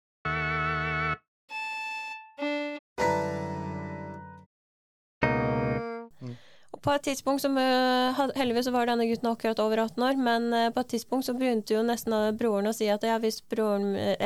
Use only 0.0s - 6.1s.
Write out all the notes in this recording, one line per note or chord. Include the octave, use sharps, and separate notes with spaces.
D#2 A4 E5 F#5 C#6
A5
D4
F#2 D3 G3 D4 E4 B4 A#5 B6
C#2 B2 A#3 D#4